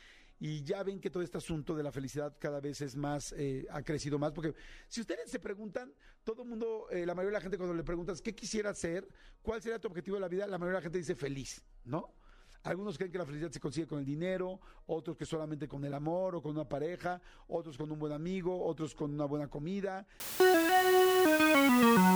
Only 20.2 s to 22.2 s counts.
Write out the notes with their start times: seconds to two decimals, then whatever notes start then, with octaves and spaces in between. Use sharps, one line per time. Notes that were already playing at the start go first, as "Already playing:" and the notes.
20.40 F#4
20.54 E4
20.69 F#4
21.25 D#4
21.40 D#4
21.55 C#4
21.69 B3
21.82 A#3
21.97 F#3